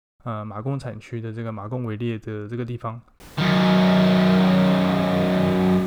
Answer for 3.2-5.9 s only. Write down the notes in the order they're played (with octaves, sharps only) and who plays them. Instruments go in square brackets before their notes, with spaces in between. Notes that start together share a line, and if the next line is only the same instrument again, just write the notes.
[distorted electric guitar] F#2 D#3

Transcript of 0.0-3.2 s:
呃马贡产区的这个马贡维列的这个地方